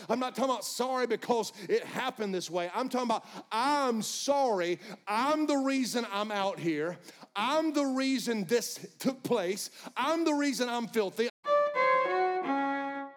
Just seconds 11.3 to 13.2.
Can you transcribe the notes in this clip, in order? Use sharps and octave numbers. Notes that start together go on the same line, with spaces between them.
D5
C5 C#5
F#4
C#4